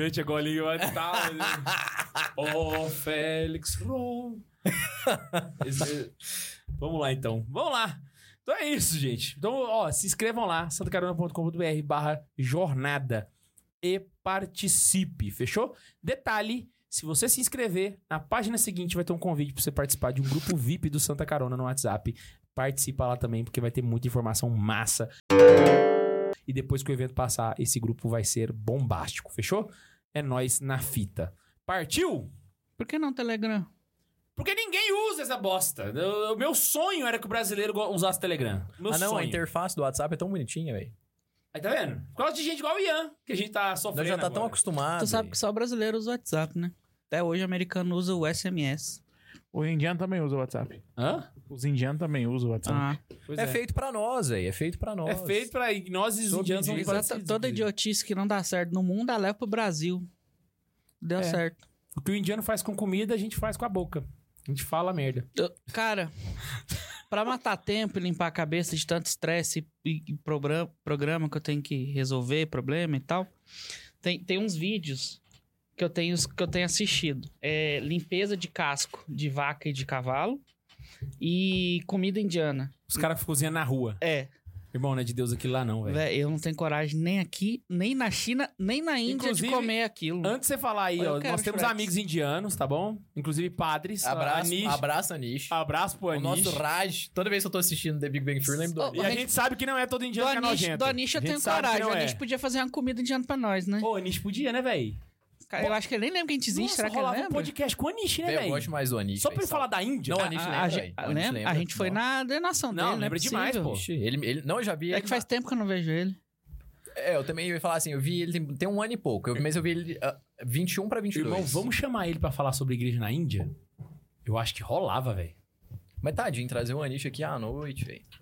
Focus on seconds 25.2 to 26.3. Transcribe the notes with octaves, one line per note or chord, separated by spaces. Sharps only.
G2
D3
F3
C#3
G3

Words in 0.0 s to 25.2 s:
Mete a golinha e vai estar. Ô, Félix Ron. Esse- Vamos lá, então. Vamos lá. Então é isso, gente. Então, ó, se inscrevam lá, santacarona.com.br barra jornada e participe, fechou? Detalhe, se você se inscrever, na página seguinte vai ter um convite pra você participar de um grupo VIP do Santa Carona no WhatsApp. Participa lá também, porque vai ter muita informação massa.